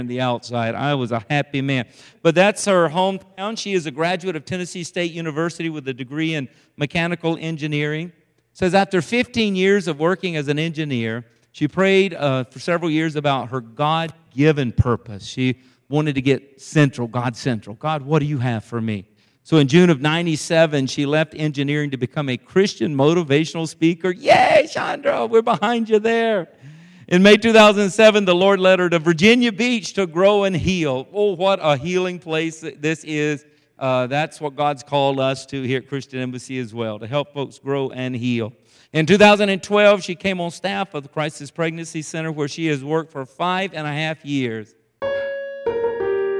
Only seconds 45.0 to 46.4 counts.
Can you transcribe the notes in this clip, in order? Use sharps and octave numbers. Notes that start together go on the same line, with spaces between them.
C#5
A#4
A#4
G4